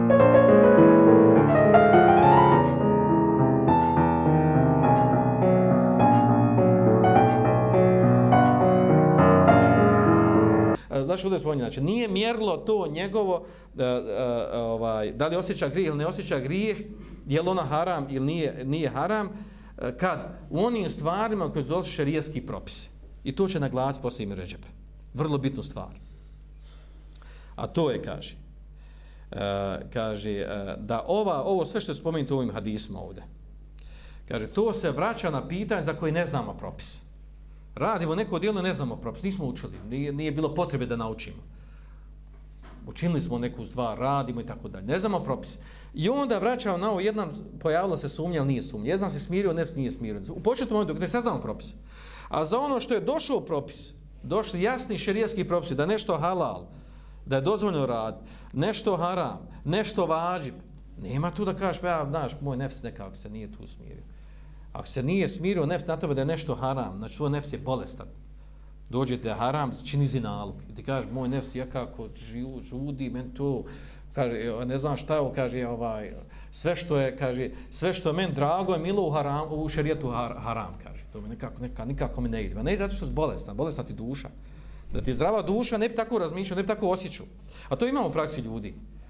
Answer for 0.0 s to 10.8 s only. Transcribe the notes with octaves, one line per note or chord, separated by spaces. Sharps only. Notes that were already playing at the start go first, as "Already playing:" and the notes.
Already playing: A#2 F3
C#5
A#1 C5
C#5
G#3 C5
B4
E3 B4
A2 A#4
D2
E5
D#5
G#3
F5
F3 F#5
G5
G#5
C#3 A5
A#5
B5
E2 A#5
G#3
E3
C3
E2 A5
E2
D#3
C3
B1 G#5
B1
F#3
B2
A#1 G#5
A#1
F#3
A2
F#5
B1 G5
B1
F#3
B2
G1 F#5
F#3
D#3
F#2
A#1 F5
G#3
E3
A2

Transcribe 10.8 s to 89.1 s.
E, znači, ovdje spominje, znači, nije mjerlo to njegovo, e, e, ovaj, da li osjeća grijeh ili ne osjeća grijeh, je li ona haram ili nije, nije haram, e, kad u onim stvarima koje su došli šarijetski propisi. I to će naglasiti poslije ime ređebe. Vrlo bitnu stvar. A to je, kaže, E, kaže e, da ova ovo sve što je spomenuto u ovim hadisima ovde kaže to se vraća na pitanje za koje ne znamo propis. Radimo neko djelo ne znamo propis nismo učili nije, nije bilo potrebe da naučimo. Učinili smo neku stvar radimo i tako dalje ne znamo propis. I onda vraćao na ovo jedan pojavila se sumnja nije sumnja. Jedan se smirio nefs nije smirio. U početnom momentu gdje se znamo propis. A za ono što je došao propis došli jasni šerijski propisi da nešto halal da je dozvoljno rad, nešto haram, nešto vađib, nema tu da kažeš, pa ja, znaš, moj nefs nekako se nije tu smirio. Ako se nije smirio nefs na tome da je nešto haram, znači tvoj nefs je bolestan, dođe da je haram, čini zinalog. I ti kažeš, moj nefs ja kako živu, žudi, men to, kaže, e, ne znam šta je, kaže, ovaj, sve što je, kaže, sve što je men drago je milo u, haram, u šerijetu har, haram, kaže. To mi nekako, nekako, nikako mi ne ide. Ne ide zato što je bolestan, bolestan ti duša. Da ti zdrava duša ne bi tako razmišljao, ne bi tako osjećao. A to imamo u praksi ljudi.